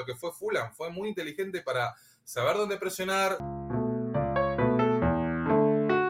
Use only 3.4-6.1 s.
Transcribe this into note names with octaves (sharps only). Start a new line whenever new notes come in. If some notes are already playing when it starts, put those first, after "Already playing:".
Already playing: C#2
B2 A3
C#2 D5
C#5
B2 A3 B4
A4
E2
D3 A3
F#4